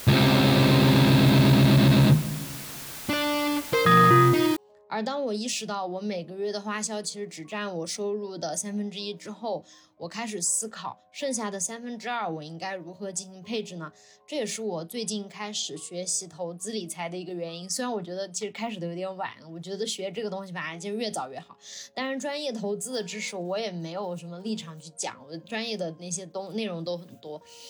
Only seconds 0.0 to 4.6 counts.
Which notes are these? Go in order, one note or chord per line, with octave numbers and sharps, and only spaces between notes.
C#2 C3
D4 D5
A#4 C5
B2 F3 D#6 G#6 A#6
C3 F4
D#4